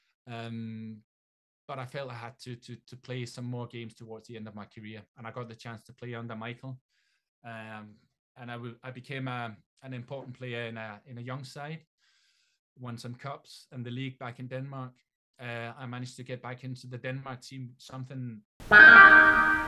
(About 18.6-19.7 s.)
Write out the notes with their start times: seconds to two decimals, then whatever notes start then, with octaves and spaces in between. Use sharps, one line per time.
18.71 G#3
18.79 D#4
18.87 A#3
18.96 G4
19.04 D#4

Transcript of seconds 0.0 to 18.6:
um, but I felt I had to to to play some more games towards the end of my career, and I got the chance to play under Michael. Um, and I, w- I became a, an important player in a in a young side won some cups and the league back in Denmark. Uh, I managed to get back into the Denmark team, something